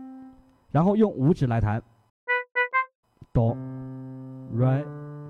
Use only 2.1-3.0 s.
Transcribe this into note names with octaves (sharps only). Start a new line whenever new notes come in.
B4
B4
C5